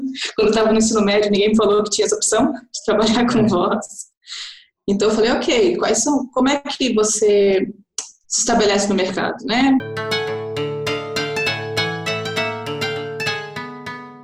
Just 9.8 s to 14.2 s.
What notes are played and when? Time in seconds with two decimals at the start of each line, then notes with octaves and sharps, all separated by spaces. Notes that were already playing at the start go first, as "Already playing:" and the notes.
Already playing: A2 D3 G5
9.97 A3
10.11 F#5 G#5
10.27 A2
10.56 D3
10.86 D3 D#5 F5
11.16 D3 F5 G5
11.36 A5
11.46 A2 F#5 G#5
11.77 E3 F#5 G#5
12.06 A2 E5 F#5
12.25 G5
12.36 A#3 E5 F#5
12.66 D3
12.81 F5 G5
12.96 D3
13.20 A5
13.26 G#3 F#5 G#5
13.56 B3
13.86 B3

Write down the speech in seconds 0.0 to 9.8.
Quando eu estava no ensino médio, ninguém me falou que tinha essa opção de trabalhar com voz. Então eu falei, ok, quais são, como é que você se estabelece no mercado, né?